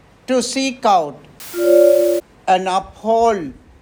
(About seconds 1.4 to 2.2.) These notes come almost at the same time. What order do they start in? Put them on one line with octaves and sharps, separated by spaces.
F4 D5 C#5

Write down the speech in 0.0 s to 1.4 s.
to seek out